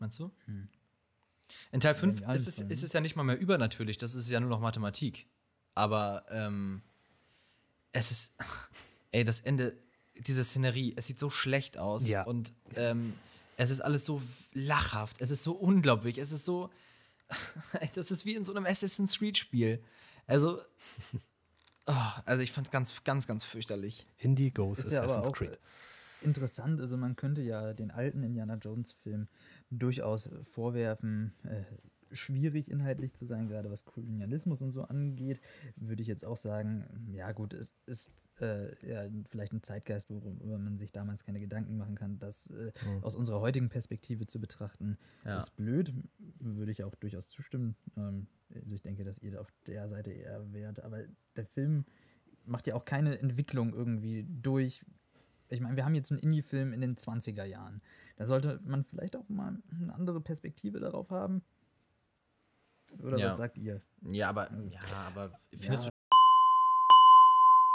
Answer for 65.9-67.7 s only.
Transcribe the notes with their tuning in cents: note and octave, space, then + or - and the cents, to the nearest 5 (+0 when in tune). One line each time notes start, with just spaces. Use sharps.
C6 -25
C6 -30